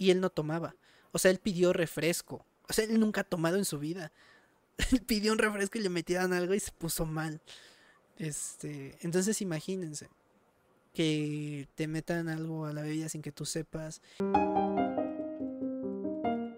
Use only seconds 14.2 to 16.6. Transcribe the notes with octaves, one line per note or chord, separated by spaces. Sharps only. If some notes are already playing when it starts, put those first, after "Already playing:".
Already playing: G3
D#4 G#5
G3 G5
C4 F5
D#4 D#5
D#4
C4
C4
G3
D#4
A#3 F5